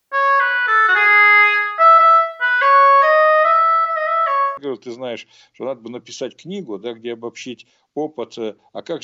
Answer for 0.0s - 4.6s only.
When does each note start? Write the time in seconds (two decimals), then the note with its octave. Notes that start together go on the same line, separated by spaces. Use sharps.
0.13 C#5
0.40 B4
0.68 A4
0.88 F#4
0.95 G#4
1.79 E5
2.00 E5
2.41 B4
2.62 C#5
3.03 D#5
3.45 E5
3.87 E5
3.96 D#5
4.07 E5
4.27 C#5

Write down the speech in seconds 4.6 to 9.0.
говорил, ты знаешь, что надо бы написать книгу, да, где обобщить опыт, э, а как